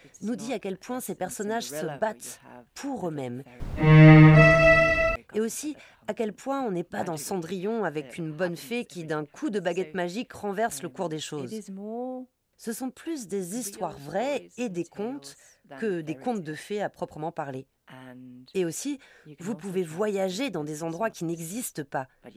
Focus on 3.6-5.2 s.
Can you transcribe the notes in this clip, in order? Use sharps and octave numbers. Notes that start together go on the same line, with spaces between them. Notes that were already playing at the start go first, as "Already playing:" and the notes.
D#3
E5